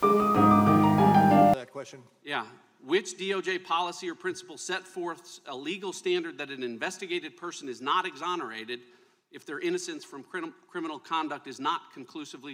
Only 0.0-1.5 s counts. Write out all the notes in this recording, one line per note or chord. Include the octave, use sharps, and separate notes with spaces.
G#3 D6
D#6
G#2 D#6
D6
D#3 D6
A#5
G3 G#5
G5
D4 F5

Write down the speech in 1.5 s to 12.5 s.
that question? Yeah. Which DOJ policy or principle set forth a legal standard that an investigated person is not exonerated if their innocence from crim- criminal conduct is not conclusively